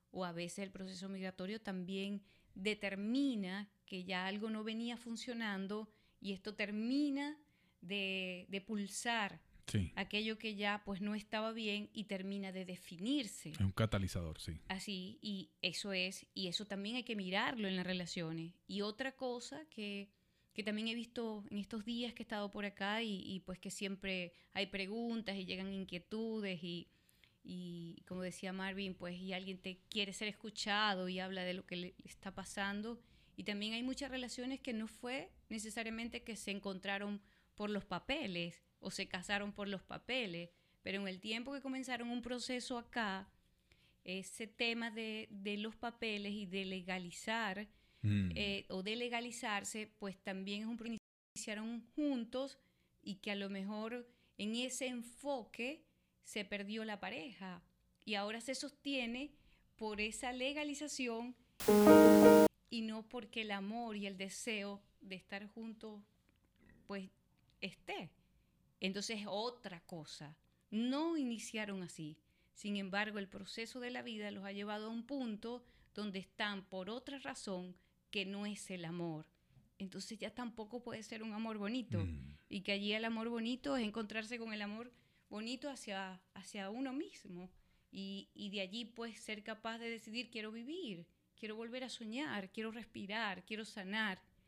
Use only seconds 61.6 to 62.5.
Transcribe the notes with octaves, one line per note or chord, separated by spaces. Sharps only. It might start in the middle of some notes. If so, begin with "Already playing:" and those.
G#3
D#4 A#4
G#3
D#4 A#4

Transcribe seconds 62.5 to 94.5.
y no porque el amor y el deseo de estar juntos pues esté. Entonces es otra cosa. No iniciaron así. Sin embargo, el proceso de la vida los ha llevado a un punto donde están por otra razón que no es el amor. Entonces ya tampoco puede ser un amor bonito. Mm. Y que allí el amor bonito es encontrarse con el amor bonito hacia, hacia uno mismo. Y, y de allí pues ser capaz de decidir quiero vivir, quiero volver a soñar, quiero respirar, quiero sanar.